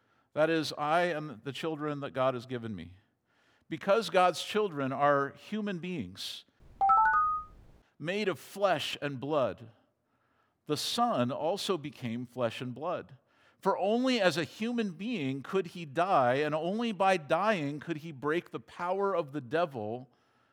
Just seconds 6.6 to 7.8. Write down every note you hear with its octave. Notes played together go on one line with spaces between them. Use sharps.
G5
E6
A5
F#6
D#6